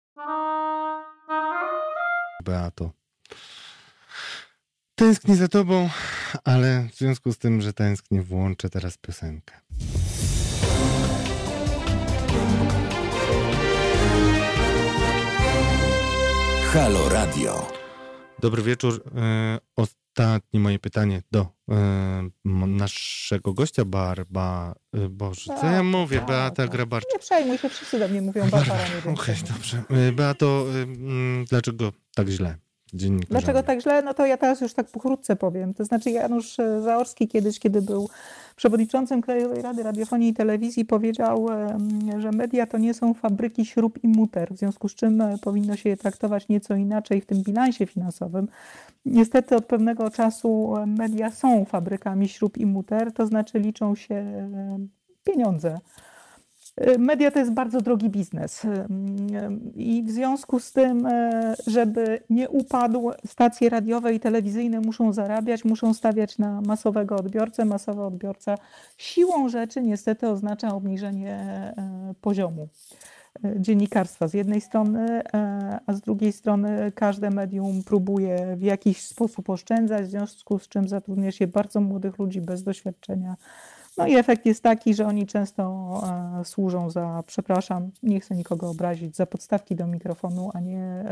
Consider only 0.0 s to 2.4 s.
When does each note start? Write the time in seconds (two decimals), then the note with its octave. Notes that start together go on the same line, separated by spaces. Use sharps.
0.18 D4
0.27 D#4
1.29 D#4
1.40 D#4
1.51 F4
1.62 D#5
1.89 D#5
1.97 F5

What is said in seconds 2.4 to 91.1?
Beato. Tęsknię za tobą, ale w związku z tym, że tęsknię, włączę teraz piosenkę. Halo Radio. Dobry wieczór. Yy, ostatnie moje pytanie do y, naszego gościa, Barba. Y, Boże, co ja tak, mówię? Tak, Beata tak. Grabarczyk. Nie przejmuj się, wszyscy do mnie mówią Barbara. Okej, okay, dobrze. Beato, dlaczego tak źle? Dlaczego tak źle? No to ja teraz już tak pokrótce powiem. To znaczy Janusz Zaorski kiedyś, kiedy był przewodniczącym Krajowej Rady Radiofonii i Telewizji powiedział, że media to nie są fabryki śrub i muter, w związku z czym e, powinno się je traktować nieco inaczej w tym bilansie finansowym. Niestety od pewnego czasu e, media są fabrykami śrub i muter, to znaczy liczą się e, pieniądze. Media to jest bardzo drogi biznes i w związku z tym, żeby nie upadł, stacje radiowe i telewizyjne muszą zarabiać, muszą stawiać na masowego odbiorcę. Masowy odbiorca siłą rzeczy niestety oznacza obniżenie poziomu dziennikarstwa z jednej strony, a z drugiej strony każde medium próbuje w jakiś sposób oszczędzać, w związku z czym zatrudnia się bardzo młodych ludzi bez doświadczenia no i efekt jest taki, że oni często e, służą za, przepraszam, nie chcę nikogo obrazić, za podstawki do mikrofonu, a nie